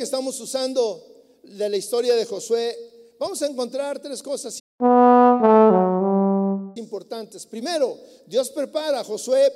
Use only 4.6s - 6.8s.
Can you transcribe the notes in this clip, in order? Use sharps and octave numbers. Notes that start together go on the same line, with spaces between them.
B3
A3
F#3
G3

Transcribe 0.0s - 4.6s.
estamos usando de la historia de Josué, vamos a encontrar tres cosas